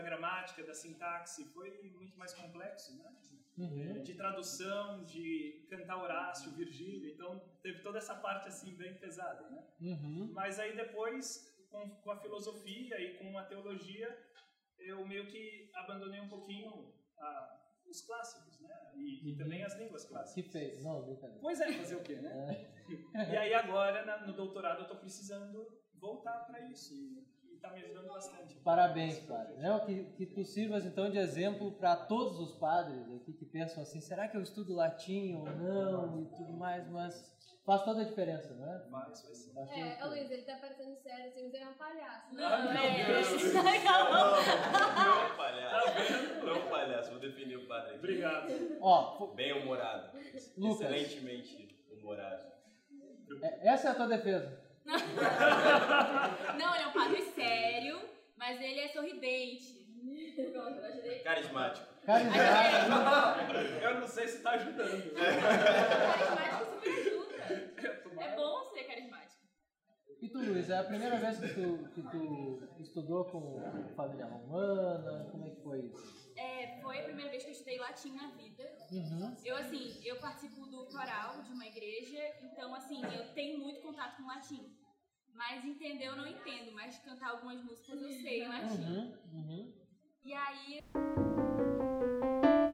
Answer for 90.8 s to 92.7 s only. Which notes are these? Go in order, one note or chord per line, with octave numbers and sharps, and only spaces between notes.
C#4 D#4
A#1 A2 E3 C#4 D#4
C4 D4
B3 C#4
C4
B3
C4
D4 E4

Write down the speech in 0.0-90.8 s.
gramática, da sintaxe, foi muito mais complexo, né? Uhum. De tradução, de cantar Horácio, Virgílio, então teve toda essa parte assim bem pesada, né? Uhum. Mas aí depois, com, com a filosofia e com a teologia, eu meio que abandonei um pouquinho a- os clássicos, né? E, e também as línguas clássicas. Que feio. Não, brincadeira. Pois é, fazer o quê, né? E aí agora, na- no doutorado, eu tô precisando voltar para isso. E, e tá me ajudando bastante. Parabéns, padre. Né? Que, que tu sirvas então de exemplo para todos os padres aqui que pensam assim, será que eu estudo latim ou não e tudo mais, mas faz toda a diferença, não é? Faz, vai ser. Faz a É. Luiz, ele tá parecendo sério assim, mas ele é um palhaço. Não, Ah, meu é. Deus. Não, não é um Tá palhaço. Não é um palhaço, vou definir o padre aqui. Obrigado. Ó, Bem humorado. Lucas. Excelentemente humorado. é- essa é a tua defesa. Não, ele é um padre sério, mas ele é sorridente. Pronto, eu ajudei. Carismático. Carismático. Eu não sei se tá ajudando. Carismático super ajuda. É bom ser carismático. E tu, Luiz, é a primeira vez que tu, que tu estudou com família romana? Como é que foi isso? É, foi a primeira vez que eu estudei latim na vida. Uhum. Eu, assim, eu participo do coral de uma igreja, então, assim, eu tenho muito contato com latim. Mas entender eu não entendo, mas cantar algumas músicas eu sei em latim. Uhum. Uhum. E aí